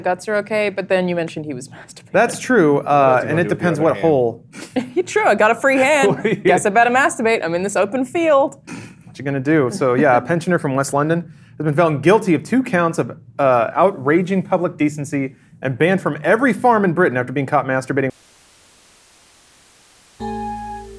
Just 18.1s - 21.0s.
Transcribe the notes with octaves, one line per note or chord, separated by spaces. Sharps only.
A1 A3 G4 G#5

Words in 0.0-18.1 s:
guts are okay? But then you mentioned he was masturbating. That's true, uh, and it do with the depends what hand? hole. Yeah, True, I got a free hand. Guess I better masturbate. I'm in this open field. What you gonna do? So yeah, a pensioner from West London has been found guilty of two counts of uh, outraging public decency and banned from every farm in Britain after being caught masturbating